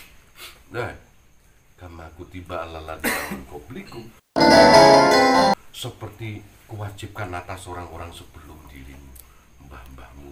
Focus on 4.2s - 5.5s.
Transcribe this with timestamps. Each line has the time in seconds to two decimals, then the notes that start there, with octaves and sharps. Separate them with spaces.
4.36 A1 D#2 D4
4.50 F#3 A3 B3 E4 G4
4.73 C#3 F3 C#4 D#4 E4 A4
4.94 F4
5.11 C4 B4
5.35 F3 G3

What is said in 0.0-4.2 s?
Nah, kama tiba ala ladang kobliku